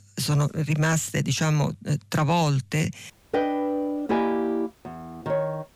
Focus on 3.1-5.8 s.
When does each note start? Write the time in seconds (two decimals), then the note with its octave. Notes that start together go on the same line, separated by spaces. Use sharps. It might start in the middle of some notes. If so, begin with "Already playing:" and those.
3.33 D4 B4 D#5 G5
4.09 A#3 E4 G4 D5 D#5 G#5
4.85 E2
5.26 D#3 C#5